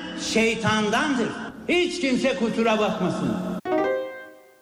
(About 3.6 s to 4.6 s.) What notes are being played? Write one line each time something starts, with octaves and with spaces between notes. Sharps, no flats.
F#4
D#4
G4
C5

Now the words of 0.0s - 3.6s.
şeytandandır. Hiç kimse kusura bakmasın.